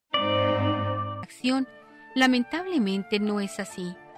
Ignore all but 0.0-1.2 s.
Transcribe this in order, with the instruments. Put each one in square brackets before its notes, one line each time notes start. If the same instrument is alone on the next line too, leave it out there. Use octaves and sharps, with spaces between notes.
[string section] G#2 C4 D#4 [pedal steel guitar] D5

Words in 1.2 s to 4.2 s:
acción. Lamentablemente no es así,